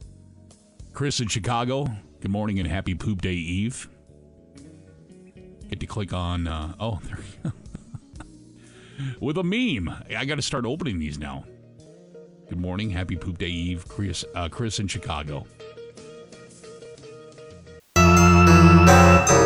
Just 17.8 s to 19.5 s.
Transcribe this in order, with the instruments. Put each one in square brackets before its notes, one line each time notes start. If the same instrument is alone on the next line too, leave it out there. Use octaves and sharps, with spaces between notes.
[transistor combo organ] F2 E6 [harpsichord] E5
[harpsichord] F5
E3
C#3 B3 C4
C2 C#3 D#6